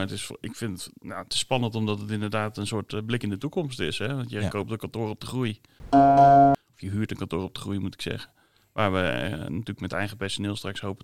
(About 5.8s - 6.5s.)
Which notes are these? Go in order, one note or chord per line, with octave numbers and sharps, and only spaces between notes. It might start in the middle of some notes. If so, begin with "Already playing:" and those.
C#3
C#3